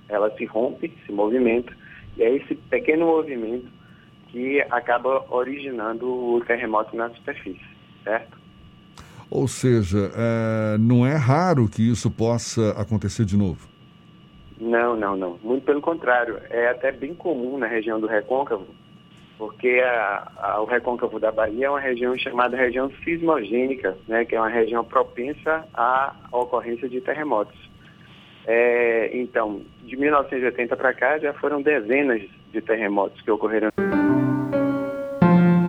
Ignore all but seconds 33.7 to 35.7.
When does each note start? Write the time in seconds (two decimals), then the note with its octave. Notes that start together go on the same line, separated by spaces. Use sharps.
33.78 G3
33.92 D4
34.08 C3
34.53 C#4
35.22 F3